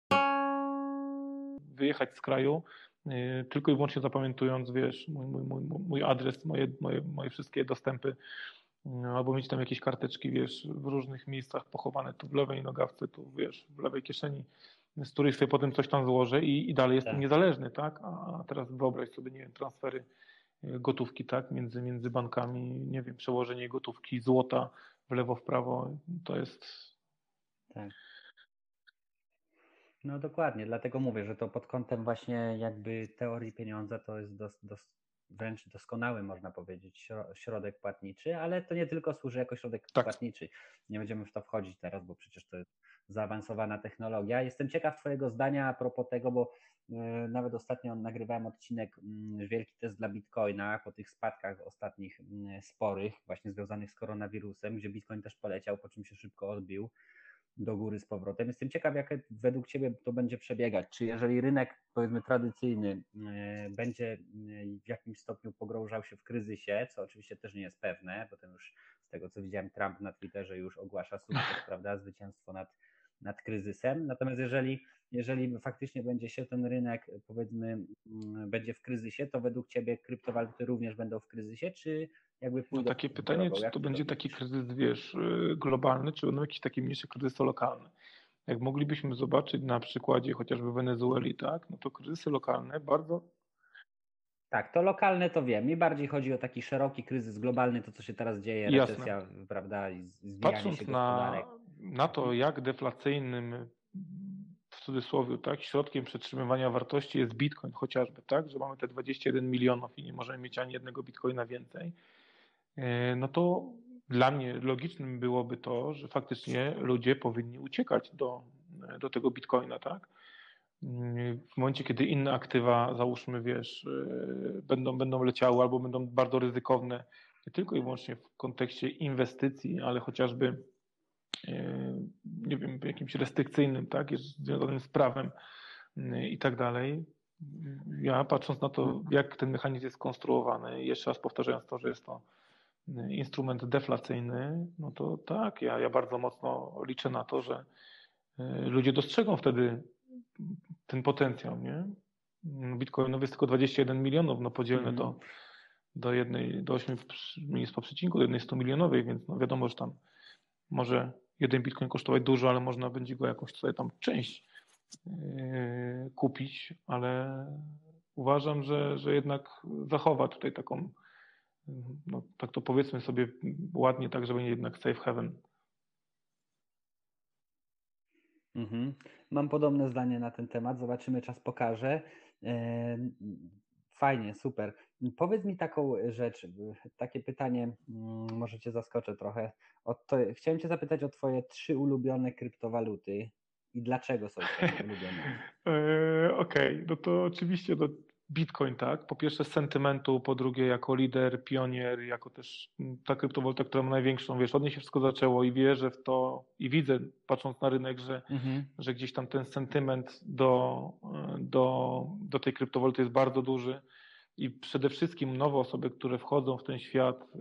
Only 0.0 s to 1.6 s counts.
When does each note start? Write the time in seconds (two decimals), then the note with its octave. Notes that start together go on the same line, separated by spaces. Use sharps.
0.11 C#4